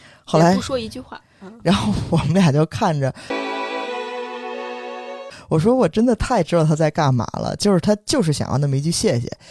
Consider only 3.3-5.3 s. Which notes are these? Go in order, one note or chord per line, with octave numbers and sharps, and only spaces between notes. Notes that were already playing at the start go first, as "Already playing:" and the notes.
Already playing: A3 C#4 E4 G4 B4
B3 F#4 A4
C#5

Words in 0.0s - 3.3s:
后来不，说一句话，嗯然后我们俩就看着，